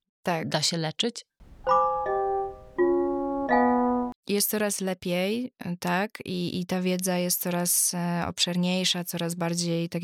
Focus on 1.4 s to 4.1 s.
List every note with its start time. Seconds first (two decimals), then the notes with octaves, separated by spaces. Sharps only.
1.67 C5 G#5 B5 D6
2.06 G4 D#5
2.78 C#4 F4
3.49 B3 D#5 F5 G#5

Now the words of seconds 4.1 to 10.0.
Jest coraz lepiej, tak, I, i ta wiedza jest coraz e, obszerniejsza, coraz bardziej, tak